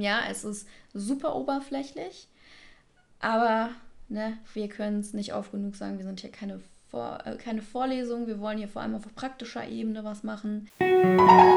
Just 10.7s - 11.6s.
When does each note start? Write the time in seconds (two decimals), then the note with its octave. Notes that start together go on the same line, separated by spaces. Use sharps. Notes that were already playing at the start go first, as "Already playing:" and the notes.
10.81 F#4
11.04 F#3
11.19 B5
11.27 F#4 A#5
11.38 G#5